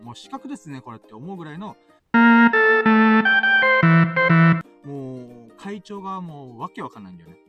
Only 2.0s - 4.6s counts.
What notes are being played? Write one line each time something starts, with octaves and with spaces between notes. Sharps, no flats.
A#3
A4
A3
G5
G5
C5
E3
C5
E3